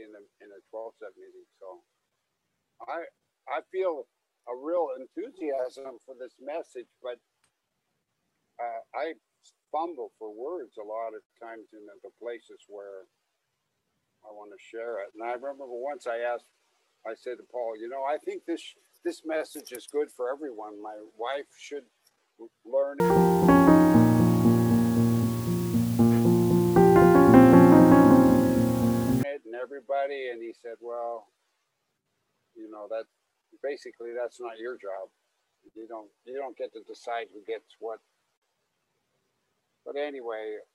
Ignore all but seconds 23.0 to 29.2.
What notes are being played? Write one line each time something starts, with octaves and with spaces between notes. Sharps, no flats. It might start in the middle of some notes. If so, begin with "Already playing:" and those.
Already playing: F3 A#4
G4
F3
F3
C#4
F3 D#4
A#2
F3
A#2
A#2
A#2
A#2
F3
A#2
A#2
F3
F3
F3 G4
F4
F3
C#4
A#2
C4
F3 C#4
D#4
F3
C#4
A#2
C4
A#2
A#2
A#2
C3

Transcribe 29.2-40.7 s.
it, and everybody. And he said, well, you know, that basically that's not your job. You don't you don't get to decide who gets what. But anyway,